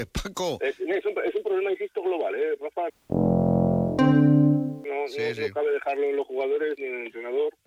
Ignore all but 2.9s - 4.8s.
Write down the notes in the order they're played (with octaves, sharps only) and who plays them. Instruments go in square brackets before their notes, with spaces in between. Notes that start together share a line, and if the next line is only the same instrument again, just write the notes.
[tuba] F1
[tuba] D3 [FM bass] C4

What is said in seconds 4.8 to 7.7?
No, sí, no, sí. no, cabe dejarlo en los jugadores ni en el entrenador.